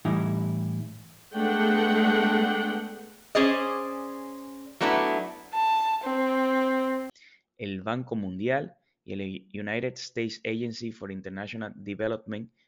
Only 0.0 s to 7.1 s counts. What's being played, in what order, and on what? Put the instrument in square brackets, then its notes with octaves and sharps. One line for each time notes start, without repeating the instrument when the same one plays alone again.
[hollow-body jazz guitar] A2 E3 G3 D#4 E4
[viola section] G#3 A3 B3 D4 F#5 G5
[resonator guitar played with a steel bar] C#4 G#4 C5 D5 D#5
F#3 A3 B3 D4 E4
[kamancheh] A5
C4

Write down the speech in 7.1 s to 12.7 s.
el Banco Mundial y el United States Agency for International Development,